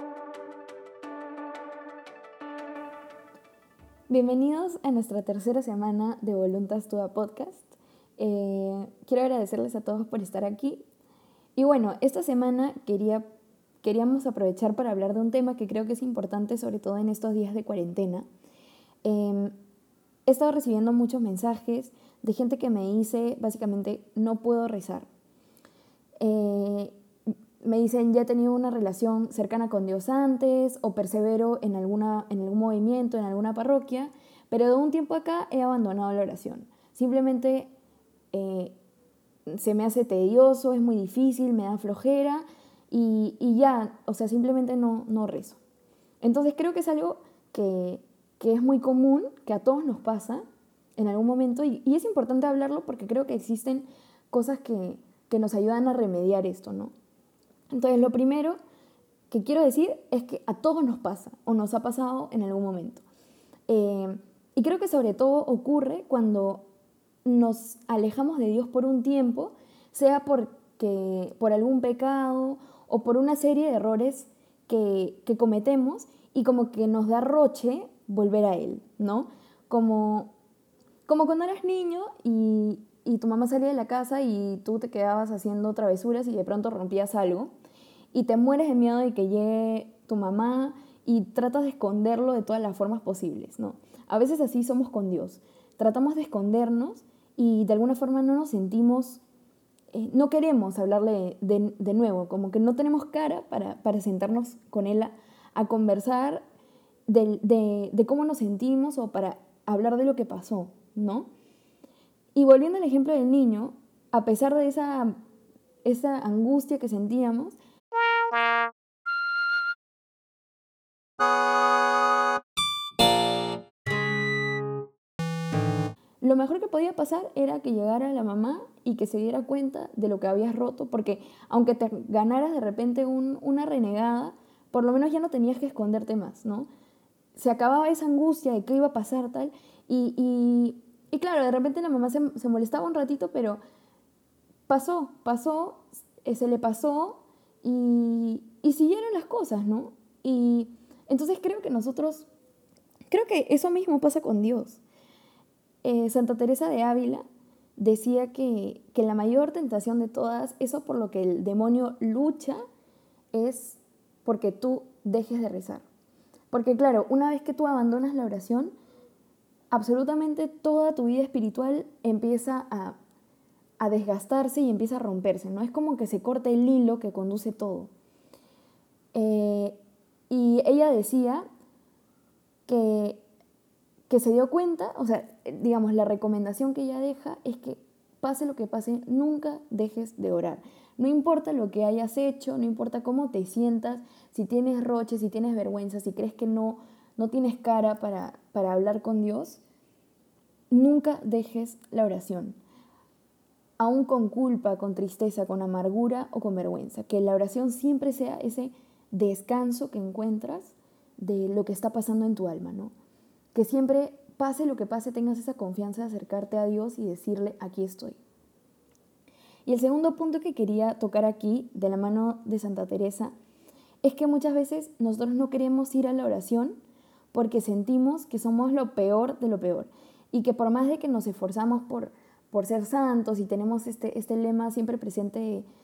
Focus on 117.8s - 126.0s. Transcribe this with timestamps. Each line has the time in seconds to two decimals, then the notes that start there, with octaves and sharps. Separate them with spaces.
117.94 A#4
118.32 A#3
119.06 F6
121.20 B3 G#4 C#5 D#6 F#6
122.57 D6
122.99 A#1 A#3 D5 A5
123.86 C#3 G#3 B6
125.19 E3
125.52 A2 D3 D#3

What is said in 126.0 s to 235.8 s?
lo mejor que podía pasar era que llegara la mamá y que se diera cuenta de lo que habías roto, porque aunque te ganaras de repente una renegada, por lo menos ya no tenías que esconderte más, ¿no? Se acababa esa angustia de qué iba a pasar, tal, y, y, claro, de repente la mamá se, se, molestaba un ratito, pero pasó, pasó, eh, se le pasó y, siguieron las cosas, ¿no? Y entonces creo que nosotros, creo que eso mismo pasa con Dios. Eh, Santa Teresa de Ávila decía que, que la mayor tentación de todas, eso por lo que el demonio lucha, es porque tú dejes de rezar. Porque claro, una vez que tú abandonas la oración, absolutamente toda tu vida espiritual empieza a, a, desgastarse y empieza a romperse, ¿no? Es como que se corta el hilo que conduce todo. Eh, y ella decía que, que se dio cuenta, o sea, digamos, la recomendación que ella deja es que pase lo que pase, nunca dejes de orar. No importa lo que hayas hecho, no importa cómo te sientas, si tienes roches, si tienes vergüenza, si crees que no, no tienes cara para, para hablar con Dios, nunca dejes la oración. Aún con culpa, con tristeza, con amargura o con vergüenza. Que la oración siempre sea ese descanso que encuentras de lo que está pasando en tu alma, ¿no? Que siempre, pase lo que pase, tengas esa confianza de acercarte a Dios y decirle, aquí estoy. Y el segundo punto que quería tocar aquí, de la mano de Santa Teresa, es que muchas veces nosotros no queremos ir a la oración porque sentimos que somos lo peor de lo peor y que por más de que nos esforzamos por, por ser santos y tenemos este, este lema siempre presente